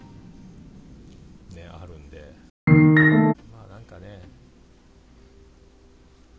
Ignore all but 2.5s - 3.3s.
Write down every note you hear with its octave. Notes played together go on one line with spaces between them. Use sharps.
D#3 C7
A#6
A3